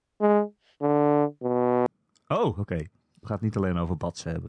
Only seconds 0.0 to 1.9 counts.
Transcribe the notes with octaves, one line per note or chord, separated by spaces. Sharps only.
G#3
D3
B2